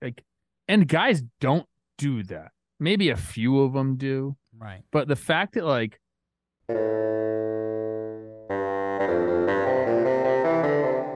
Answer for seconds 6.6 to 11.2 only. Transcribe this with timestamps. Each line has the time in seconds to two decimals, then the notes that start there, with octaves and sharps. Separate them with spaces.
6.69 A#2
6.74 A2
8.50 G2
9.00 G2
9.08 F2
9.27 F2
9.47 G2
9.66 C3
9.86 A#2
10.05 C3
10.24 C3
10.44 E3
10.63 D3
10.83 C3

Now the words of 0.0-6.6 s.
like and guys don't do that. Maybe a few of them do, Right. but the fact that like